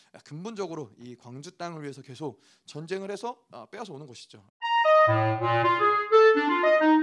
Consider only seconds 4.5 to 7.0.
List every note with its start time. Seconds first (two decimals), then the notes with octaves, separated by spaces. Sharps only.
4.62 A#5
4.85 D#5
5.07 A2
5.40 A#2
5.64 F4
5.80 G#4
6.12 A4
6.36 D4
6.49 F4
6.64 D#5
6.81 D#4